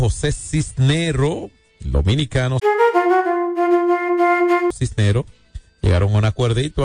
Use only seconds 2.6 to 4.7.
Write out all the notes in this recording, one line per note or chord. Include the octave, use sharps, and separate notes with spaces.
G#4
A#4
F4
F#4
F4
F4
F4
F4
F4
F4